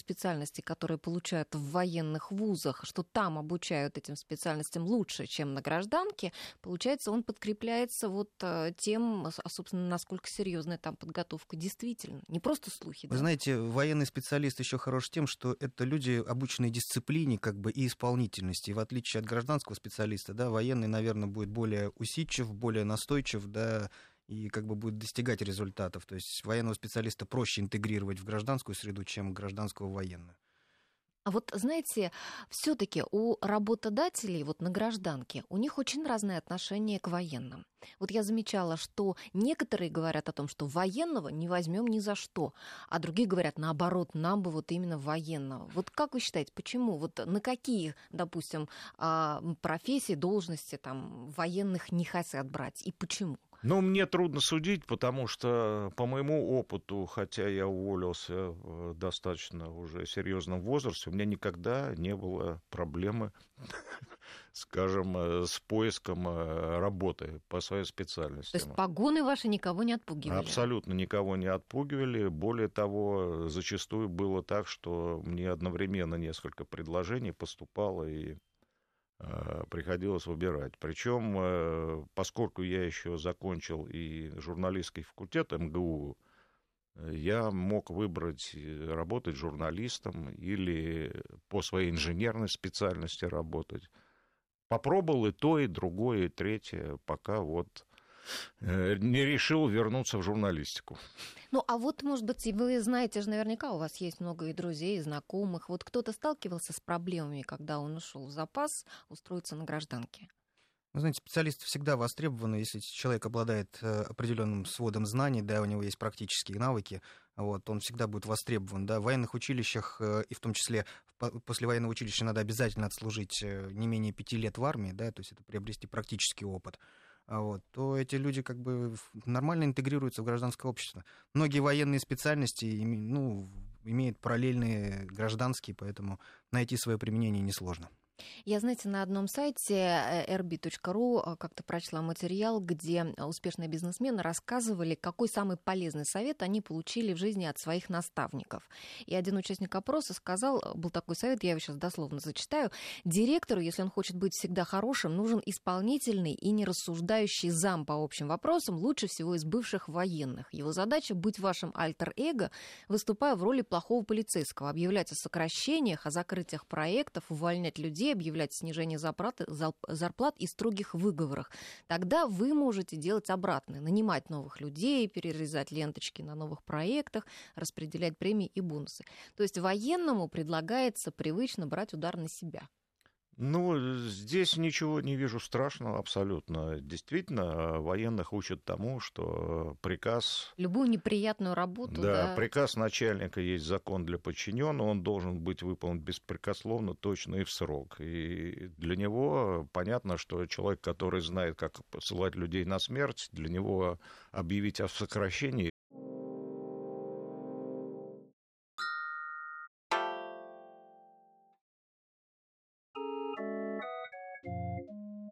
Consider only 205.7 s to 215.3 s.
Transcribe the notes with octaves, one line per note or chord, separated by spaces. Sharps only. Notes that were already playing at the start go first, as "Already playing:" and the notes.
C3 D#3 G3 A3 C4
D#6 F6 F#6 A#6
F3 G3 A3 G4
C#4 G#4 A4 G#5 A#5
G#3 C#4 F#4 A4 D5 E5
B4 E5 F#5 D#6
C#5 F#5
F#2 A#2 F3 F5
G#3